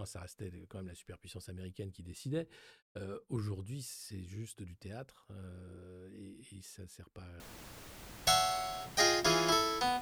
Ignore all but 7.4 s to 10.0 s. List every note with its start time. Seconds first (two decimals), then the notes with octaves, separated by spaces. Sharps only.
8.27 C#5 E5 F#5 A5 C6 C#6
8.97 F4 G#4 D#5 G5
9.25 E3 C#4 F4 G#4
9.49 E4 A4
9.81 B3